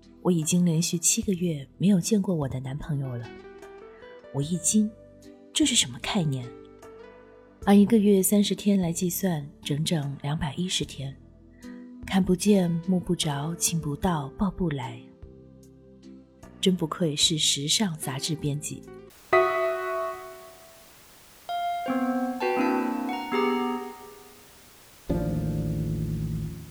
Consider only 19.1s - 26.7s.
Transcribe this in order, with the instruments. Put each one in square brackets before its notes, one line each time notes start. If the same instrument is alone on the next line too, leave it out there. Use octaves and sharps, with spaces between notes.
[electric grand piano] F#4 E5 D#6 B6
[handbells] F5
B3 C4 C5
F#4 B4 G5 A5
A#3 C4 D4 E4 A5
F#5 A#5
B3 G4 G#4 A#5
[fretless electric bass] A1 D#2 F3 D4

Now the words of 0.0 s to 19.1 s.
：“我已经连续七个月没有见过我的男朋友了。”我一惊，这是什么概念？按一个月三十天来计算，整整两百一十天，看不见、摸不着、亲不到、抱不来。真不愧是时尚杂志编辑，